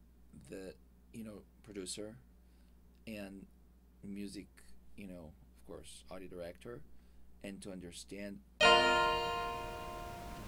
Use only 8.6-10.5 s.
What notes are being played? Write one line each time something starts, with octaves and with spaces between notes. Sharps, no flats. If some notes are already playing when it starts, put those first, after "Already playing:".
F4 A#4 D#5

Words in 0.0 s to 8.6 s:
the you know producer and music you know of course audio director and to understand